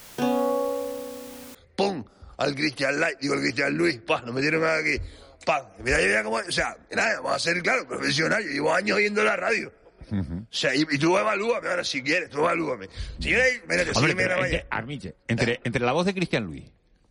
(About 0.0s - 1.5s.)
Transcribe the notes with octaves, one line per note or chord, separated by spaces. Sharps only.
B3 C#4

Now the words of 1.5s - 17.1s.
¡pum! Al Cristian Light, digo, el Cristian Luis, pa, nos metieron aquí, pa. Mira, yo ya como, o sea, nada, vamos a ser, claro, profesional, yo llevo años oyendo la radio. O sea, y, y tú evalúame ahora si quieres, tú evalúame. Si yo, mira, Hombre, sí, mira, entre, Armiche, entre, entre la voz de Cristian Luis